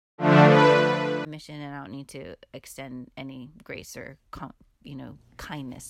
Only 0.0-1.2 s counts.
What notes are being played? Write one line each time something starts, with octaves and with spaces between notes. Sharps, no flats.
D3 F3 A3 D4
B4